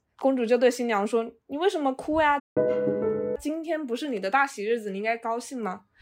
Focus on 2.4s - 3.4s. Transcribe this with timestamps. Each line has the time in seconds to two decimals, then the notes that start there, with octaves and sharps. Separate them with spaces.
2.57 G#3 B4 D#5
2.87 G#3
3.02 A4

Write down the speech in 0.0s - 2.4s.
公主就对新娘说：“你为什么哭呀？